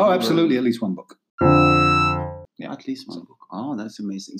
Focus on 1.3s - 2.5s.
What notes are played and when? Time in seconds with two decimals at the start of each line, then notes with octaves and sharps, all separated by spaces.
1.41 F2 D3 E6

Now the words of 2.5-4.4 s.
Yeah. At least one book. Oh, that's amazing.